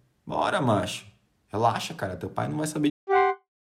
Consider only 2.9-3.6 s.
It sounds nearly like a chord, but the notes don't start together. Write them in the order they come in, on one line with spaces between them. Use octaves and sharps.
G4 F#5 C6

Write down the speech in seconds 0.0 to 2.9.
Bora, macho. Relaxa, cara. Teu pai não vai saber